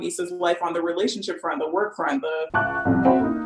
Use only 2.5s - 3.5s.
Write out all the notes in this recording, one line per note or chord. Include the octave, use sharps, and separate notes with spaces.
C#2 E5 A5 C#6 D6 F#6
C2 F2 C3
C4 F#4 E5 F#5 G#5 B5
A#3 D#4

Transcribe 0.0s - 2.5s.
Issa's life on the relationship front, the work front, the